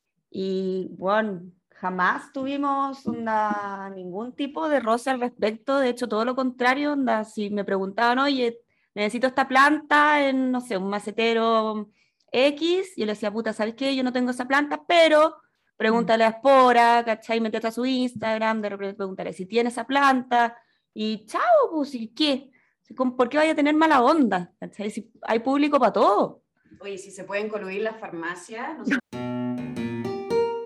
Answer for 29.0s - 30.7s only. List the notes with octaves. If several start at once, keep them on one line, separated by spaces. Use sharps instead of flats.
B2
D2
A#2
G4
A#4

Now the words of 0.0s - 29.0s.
Y bueno, jamás tuvimos onda, ningún tipo de roce al respecto. De hecho, todo lo contrario, onda, si me preguntaban, oye, necesito esta planta en, no sé, un macetero X, y yo le decía, puta, ¿sabes qué? Yo no tengo esa planta, pero pregúntale a Espora, ¿cachai? Métete a su Instagram, de repente pregúntale si tiene esa planta, y chao, pues, ¿y qué? Si, ¿cómo- ¿Por qué vaya a tener mala onda? ¿cachai? Si hay público para todo. Oye, si se pueden coludir las farmacias, no sé qué.